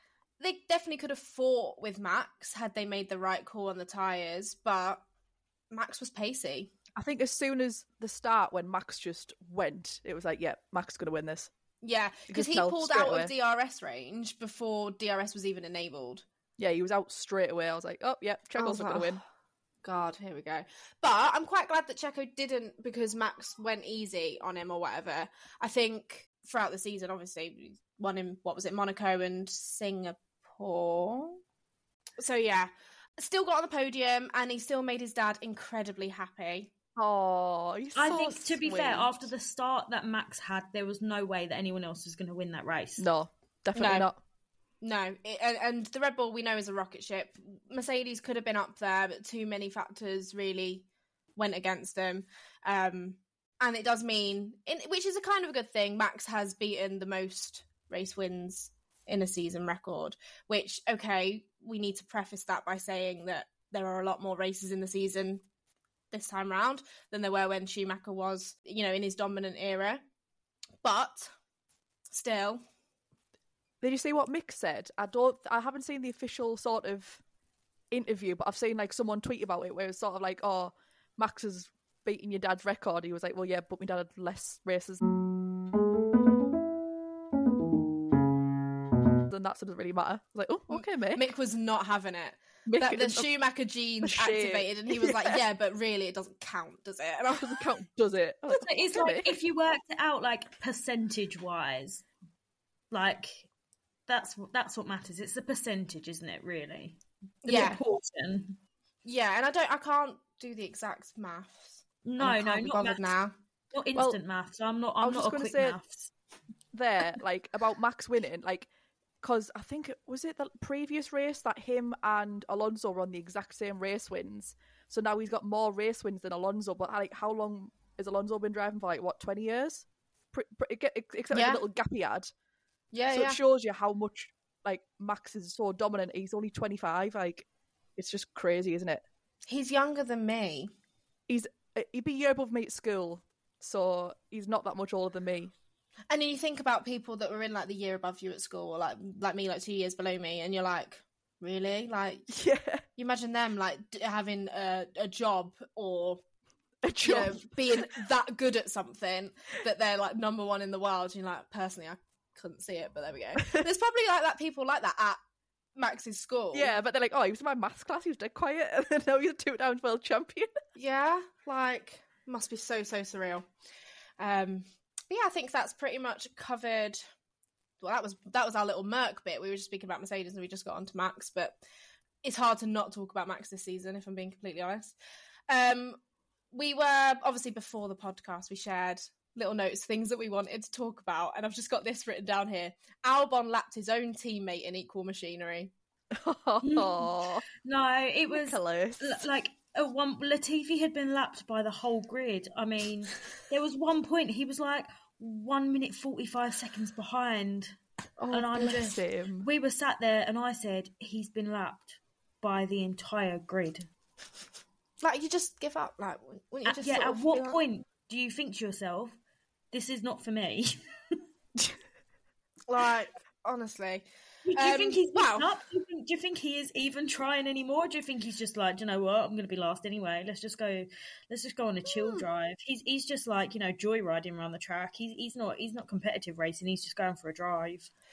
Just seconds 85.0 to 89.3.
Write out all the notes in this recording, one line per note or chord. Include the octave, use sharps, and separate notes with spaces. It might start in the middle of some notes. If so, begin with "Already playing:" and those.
Already playing: F#3
G#3
A3
B3
B3
C#4
E4
C#4
B3
E3
D#3
C#3
B2
B2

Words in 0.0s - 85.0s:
they definitely could have fought with Max had they made the right call on the tyres, but Max was pacey. I think as soon as the start, when Max just went, it was like, yeah, Max is going to win this. Yeah, because he pulled out of DRS range before DRS was even enabled. Yeah, he was out straight away. I was like, oh, yeah, Checo's not going to oh, win. God, here we go. But I'm quite glad that Checo didn't because Max went easy on him or whatever. I think throughout the season, obviously, he won in what was it, Monaco and Singapore. So yeah, still got on the podium and he still made his dad incredibly happy. Oh, so I think, to be fair, after the start that Max had, there was no way that anyone else was going to win that race. No, definitely No. not. No, it, and, and the Red Bull we know is a rocket ship. Mercedes could have been up there, but too many factors really went against them. Um, and it does mean, in, which is a kind of a good thing, Max has beaten the most race wins in a season record. Which, okay, we need to preface that by saying that there are a lot more races in the season this time round than there were when Schumacher was, you know, in his dominant era. But still, Did you see what Mick said? I don't. I haven't seen the official sort of interview, but I've seen like someone tweet about it where it's sort of like, "Oh, Max is beating your dad's record, he was like, "Well, yeah, but my dad had less races